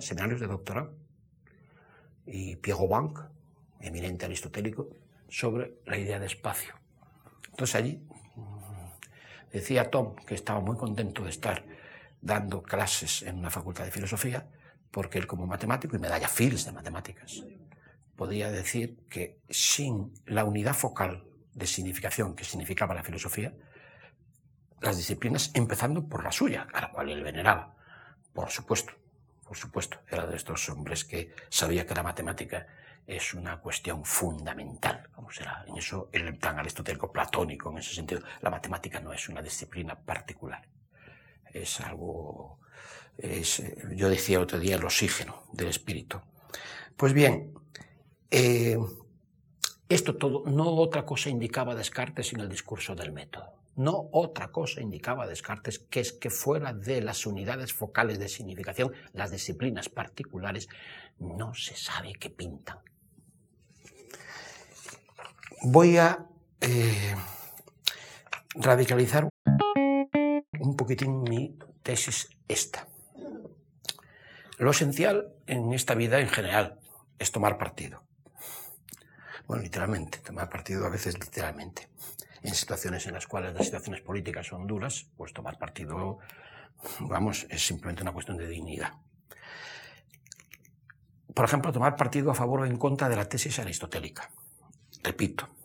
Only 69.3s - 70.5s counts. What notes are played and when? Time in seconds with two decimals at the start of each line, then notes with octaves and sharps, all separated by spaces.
69.47 C#2
69.61 G#4
69.76 C#4
70.15 D4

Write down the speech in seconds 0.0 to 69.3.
seminarios de doctorado, y Piego Bank, eminente aristotélico, sobre la idea de espacio. Entonces allí mm, decía Tom que estaba muy contento de estar dando clases en una facultad de filosofía, porque él como matemático y medalla Fields de matemáticas, podía decir que sin la unidad focal de significación que significaba la filosofía, las disciplinas, empezando por la suya, a la cual él veneraba, por supuesto, por supuesto, era de estos hombres que sabía que la matemática es una cuestión fundamental, como será en eso el plan aristotélico platónico en ese sentido. La matemática no es una disciplina particular, es algo, es, yo decía otro día, el oxígeno del espíritu. Pues bien, eh, esto todo, no otra cosa indicaba Descartes en el discurso del método. No otra cosa indicaba Descartes que es que fuera de las unidades focales de significación, las disciplinas particulares, no se sabe qué pintan. Voy a eh, radicalizar